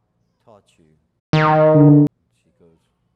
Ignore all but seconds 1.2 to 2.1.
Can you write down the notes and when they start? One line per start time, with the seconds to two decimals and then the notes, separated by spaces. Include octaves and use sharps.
1.33 D#3
1.75 D3